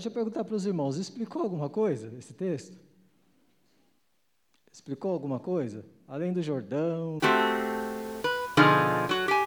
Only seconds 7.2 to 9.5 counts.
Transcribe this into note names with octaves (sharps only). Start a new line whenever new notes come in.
A3 C4 F#4 G4
B4
B2 D3 F3 D#4 F4 G#4
F#3 F#4
G4 G#5